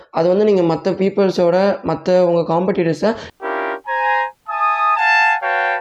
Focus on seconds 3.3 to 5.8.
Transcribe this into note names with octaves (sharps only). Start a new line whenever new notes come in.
C#4 D4 E4 F4 G4 A#4
C5 G#5 A#5
E5 G#5 A5 D#6
F5 F#5 G#5 A5
F#4 B4 C#5 F5 G5 A5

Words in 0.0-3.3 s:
அது வந்து நீங்கள் மற்ற பீப்புள்ஸோட மற்ற உங்கள் காம்படிட்டர்ஸை